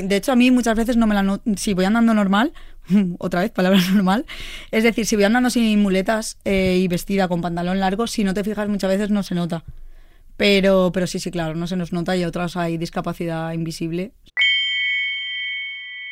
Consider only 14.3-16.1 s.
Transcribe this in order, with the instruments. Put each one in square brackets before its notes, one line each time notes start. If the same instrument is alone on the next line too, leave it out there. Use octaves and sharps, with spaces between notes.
[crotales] B6 C#7 G7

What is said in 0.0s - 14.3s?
De hecho, a mí muchas veces no me la... si voy andando normal, otra vez, palabra normal. Es decir, si voy andando sin muletas eh, y vestida con pantalón largo, si no te fijas muchas veces no se nota. Pero, pero sí, sí, claro, no se nos nota y otras hay discapacidad invisible, o